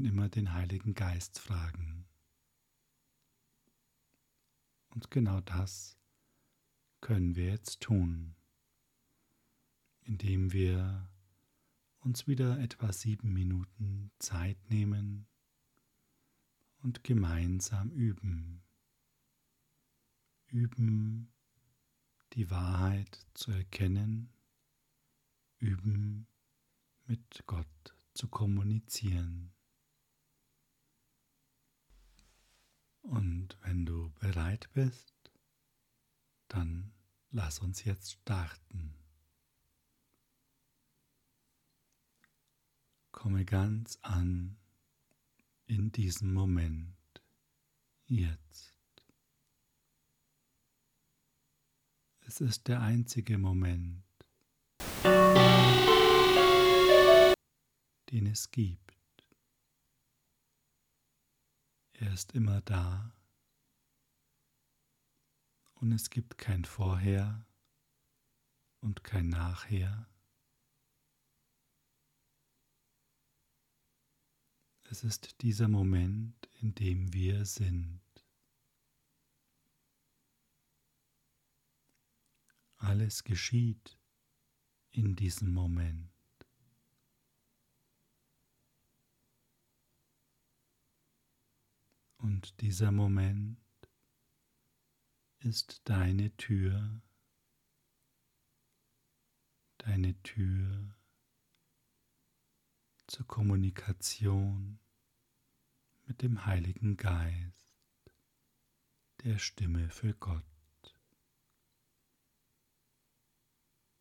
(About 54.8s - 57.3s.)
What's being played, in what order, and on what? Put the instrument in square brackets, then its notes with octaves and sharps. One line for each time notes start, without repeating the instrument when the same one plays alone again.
[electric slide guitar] F#3 D5 [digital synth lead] F#4
[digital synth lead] B2 [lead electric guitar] F#4 G4
[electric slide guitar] A4 [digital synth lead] C6
[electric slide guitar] C#5 [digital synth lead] F5
[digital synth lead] D5 [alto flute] D#5
[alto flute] E5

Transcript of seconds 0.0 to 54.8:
immer den Heiligen Geist fragen. Und genau das können wir jetzt tun, indem wir uns wieder etwa sieben Minuten Zeit nehmen und gemeinsam üben. Üben, die Wahrheit zu erkennen, üben, mit Gott zu kommunizieren. Und wenn du bereit bist, dann lass uns jetzt starten. Komme ganz an in diesem Moment, jetzt. Es ist der einzige Moment,